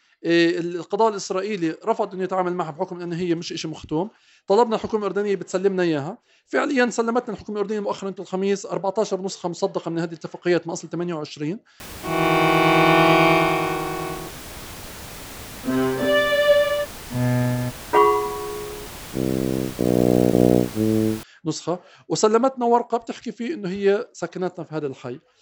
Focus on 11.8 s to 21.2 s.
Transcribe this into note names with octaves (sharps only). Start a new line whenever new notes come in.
D#3 E3 F#4
C3
D5
B2
F4 G#4 F#5 B5 C#6
C2
B1
B1
A2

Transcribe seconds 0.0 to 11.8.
القضاء الإسرائيلي رفض انه يتعامل معها بحكم انه هي مش شيء مختوم. طلبنا الحكومة الاردنيه بتسلمنا إياها. فعليا سلمتنا الحكومة الاردنيه مؤخرا الخميس 14 نسخة مصدقة من هذه الاتفاقيات من أصل 28